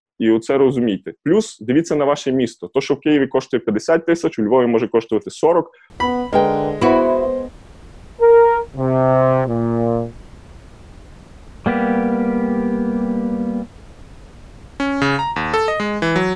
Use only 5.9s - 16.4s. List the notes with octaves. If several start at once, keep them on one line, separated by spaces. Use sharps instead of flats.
B3 B5
D3 G#3 A#4 B4 G5
B3 E4 F#4 C5
A#4
C3
A#2
G3 A#3 B3 G4
C#4
C#3
A#5
D#2
A4
D#5
G#3
E3
F#3